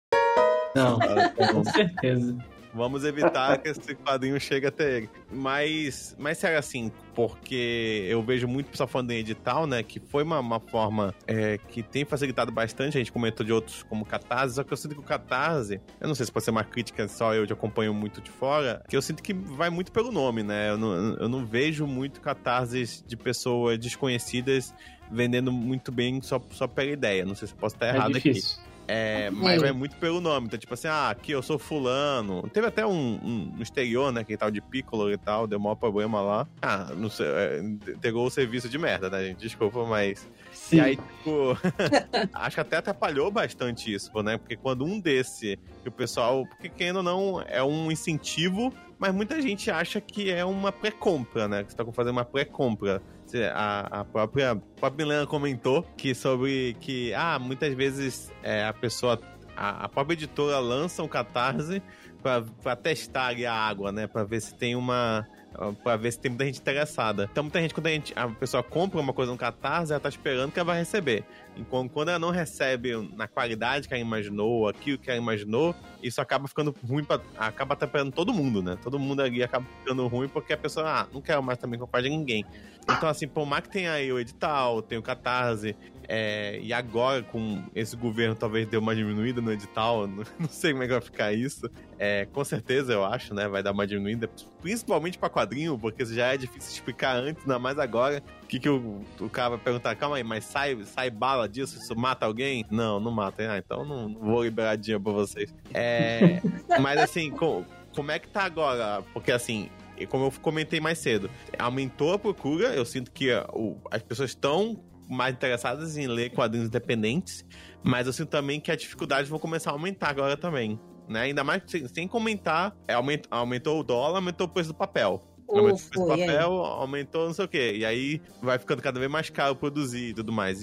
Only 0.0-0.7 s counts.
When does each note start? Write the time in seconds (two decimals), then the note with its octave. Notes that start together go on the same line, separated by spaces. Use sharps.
0.12 A#4 C#5
0.37 B4 D#5